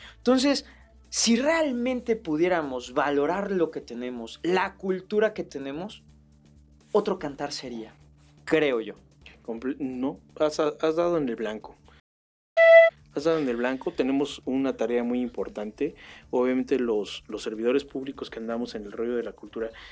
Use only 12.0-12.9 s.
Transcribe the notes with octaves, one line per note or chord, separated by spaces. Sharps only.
E5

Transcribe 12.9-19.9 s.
Has dado en el blanco, tenemos una tarea muy importante. Obviamente los, los servidores públicos que andamos en el rollo de la cultura